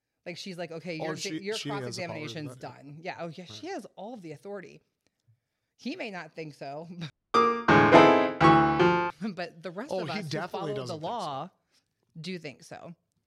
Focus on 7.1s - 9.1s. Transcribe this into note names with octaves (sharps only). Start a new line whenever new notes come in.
A#3 D6 D#6
E2 A2 D3 G#3
B3 C4 D#4 E4 G#4 A4
D2 E3 C#6
F3